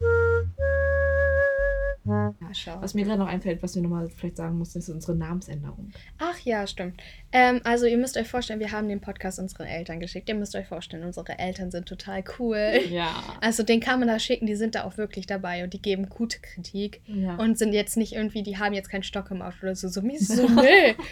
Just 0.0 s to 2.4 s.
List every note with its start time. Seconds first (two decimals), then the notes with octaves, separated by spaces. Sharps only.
0.01 F2 A#4
0.59 D#2 C#5
1.59 F#1
2.05 G#2 G#3